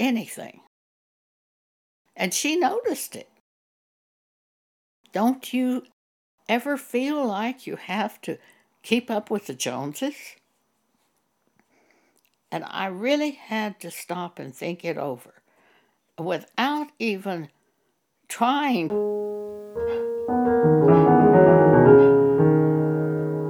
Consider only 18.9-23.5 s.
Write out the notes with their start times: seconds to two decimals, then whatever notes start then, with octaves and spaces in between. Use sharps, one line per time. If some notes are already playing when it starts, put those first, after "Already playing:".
Already playing: G#3
19.76 A#3
20.28 B3
20.45 A#3
20.63 D#3
20.81 C#3
20.88 E3
20.94 D#3
21.06 B3
21.19 G#3
21.33 F#3
21.46 E3
21.59 D#3
21.73 B2
21.85 C#3
22.38 D#3